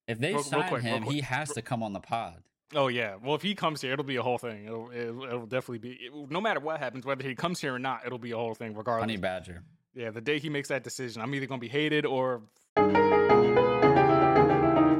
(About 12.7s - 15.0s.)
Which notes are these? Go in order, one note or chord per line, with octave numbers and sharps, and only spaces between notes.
G2 D#3 G#4
A#4
G#4
C#2 B2 G#4
B4
E2 C#3 E3 G#4
G4
E4
G4
D#2 C#3 E3 G#4
G4
E4
D#4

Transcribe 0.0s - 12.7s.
If they Real- real sign quick, him, he has to come on the pod. Oh yeah. Well, if he comes here, it'll be a whole thing. It'll it'll, it'll definitely be. it- no matter what happens, whether he comes here or not, it'll be a whole thing regardless. Honey Badger. Yeah, the day he makes that decision, I'm either going to be hated or